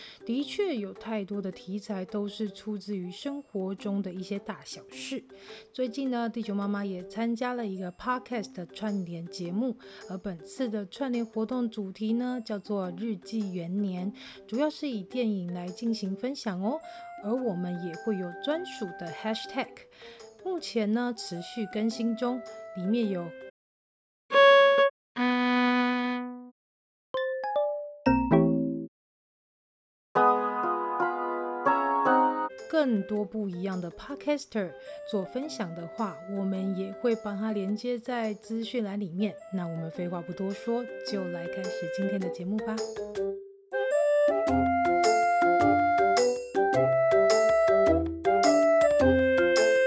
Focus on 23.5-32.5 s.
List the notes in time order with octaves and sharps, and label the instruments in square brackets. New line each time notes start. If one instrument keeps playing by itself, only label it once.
[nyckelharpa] C#5
[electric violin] B3
[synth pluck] C5 A6
G#5
D5
B1 A#3 C4 A#5 E7
E3 A3 C4 E4 G4 C#5
[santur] G#3 B3 D#6
F4
F4 B5
C#4 C#5 E5 A#5
C4 D#4 F#5